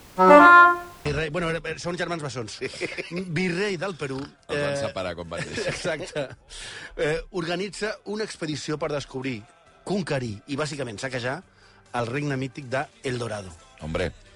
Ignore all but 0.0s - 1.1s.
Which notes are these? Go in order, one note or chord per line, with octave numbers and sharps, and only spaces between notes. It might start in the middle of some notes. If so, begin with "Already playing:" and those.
F#3
D4
F4